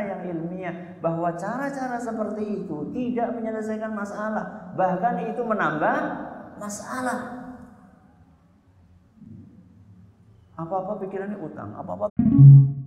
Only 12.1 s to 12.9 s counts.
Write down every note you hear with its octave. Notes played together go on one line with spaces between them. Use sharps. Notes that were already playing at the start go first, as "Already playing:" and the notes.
A#3
A3
C#4
C#3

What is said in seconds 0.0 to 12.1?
yang ilmiah bahwa cara-cara seperti itu tidak menyelesaikan masalah, bahkan itu menambah masalah. Apa-apa pikirannya utang, apa-apa